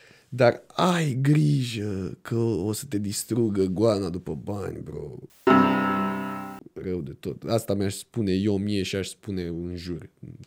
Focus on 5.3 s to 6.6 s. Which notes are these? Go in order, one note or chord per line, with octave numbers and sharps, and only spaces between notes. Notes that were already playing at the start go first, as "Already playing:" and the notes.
G2 C3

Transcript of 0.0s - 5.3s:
dar ai grijă că o să te distrugă goana după bani, bro,